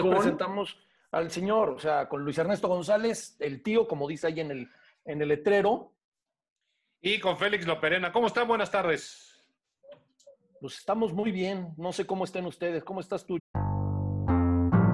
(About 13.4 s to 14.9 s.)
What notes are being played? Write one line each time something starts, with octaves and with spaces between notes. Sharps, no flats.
G1
F2 C4
G1 A2 F3 G3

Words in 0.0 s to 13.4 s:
con- presentamos al señor, o sea, con Luis Ernesto González, el tío, como dice ahí en el, en el letrero. Y con Félix Loperena. ¿Cómo están? Buenas tardes. Pues estamos muy bien. No sé cómo estén ustedes. ¿Cómo estás tú,